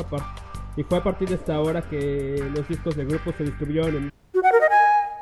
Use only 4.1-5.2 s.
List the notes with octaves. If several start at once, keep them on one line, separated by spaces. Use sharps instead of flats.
F#4
F#5
A#4
D#5
G#5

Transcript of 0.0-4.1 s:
a par- y fue a partir de esta hora que los discos del grupo se distribuyeron en